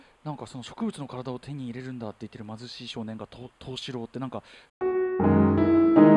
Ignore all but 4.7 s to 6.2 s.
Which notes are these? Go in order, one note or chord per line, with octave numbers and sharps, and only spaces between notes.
F#4
F#2 D#3 G#3
E4
D#3 G#3 D#4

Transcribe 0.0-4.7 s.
なんかその植物の体を手に入れるんだって言ってる貧しい少年がと藤四郎ってなんか